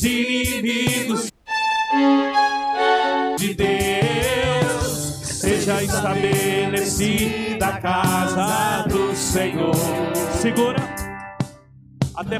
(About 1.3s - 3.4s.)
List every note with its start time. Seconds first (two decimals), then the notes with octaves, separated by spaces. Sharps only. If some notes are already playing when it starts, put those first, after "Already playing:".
1.49 A5
1.91 C#4 G#4
2.33 G#5
2.75 C#4 F#4 A4 F#5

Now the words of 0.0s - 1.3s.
inimigos